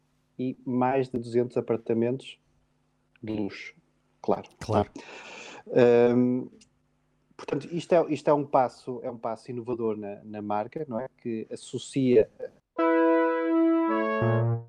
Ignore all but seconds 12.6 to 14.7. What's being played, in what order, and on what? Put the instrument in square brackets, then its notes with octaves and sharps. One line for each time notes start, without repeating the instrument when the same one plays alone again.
[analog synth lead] E4 [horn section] B4
[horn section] A3 C#5
[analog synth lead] A#2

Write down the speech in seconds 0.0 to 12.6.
e mais de 200 apartamentos de luxo. Claro. Claro. Um, portanto, isto é, isto é um passo, é um passo inovador na, na marca, não é? Que associa,